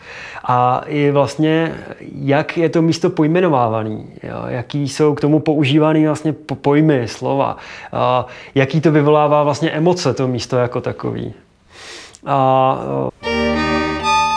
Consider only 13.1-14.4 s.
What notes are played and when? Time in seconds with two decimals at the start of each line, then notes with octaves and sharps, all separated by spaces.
13.23 D#2 G4 A#4 D5
13.56 D#4
14.01 A5 D#6